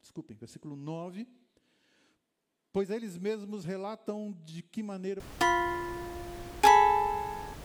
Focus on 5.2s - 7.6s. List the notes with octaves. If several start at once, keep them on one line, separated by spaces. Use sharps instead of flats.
F4 B5
G#4 A4 B5